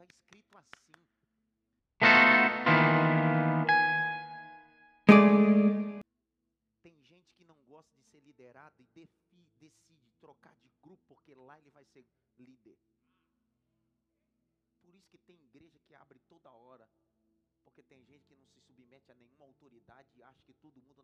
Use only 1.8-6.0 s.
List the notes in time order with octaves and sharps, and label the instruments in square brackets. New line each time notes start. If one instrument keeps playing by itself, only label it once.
[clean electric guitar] A3 B3 D#4 F4 F#4 A4
D#3 E3 A#3 B3 F4
G#5
[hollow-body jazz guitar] G#3 A3 G#4 D5